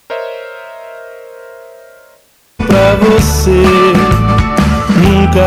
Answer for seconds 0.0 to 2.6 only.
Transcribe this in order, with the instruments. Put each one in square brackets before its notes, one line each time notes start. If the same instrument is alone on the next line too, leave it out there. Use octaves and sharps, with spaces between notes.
[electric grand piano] A#4 C5 C#5 D#5 E5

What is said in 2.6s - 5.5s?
pra você. Nunca